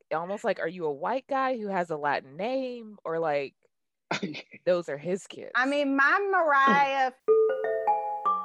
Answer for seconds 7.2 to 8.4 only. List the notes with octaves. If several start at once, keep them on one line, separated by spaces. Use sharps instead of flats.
A4
C5
E5
G#5
D6